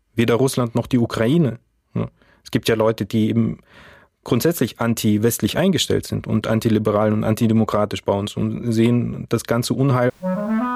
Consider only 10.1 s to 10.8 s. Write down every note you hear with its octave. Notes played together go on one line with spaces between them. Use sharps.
F#3
G#3
A3
B3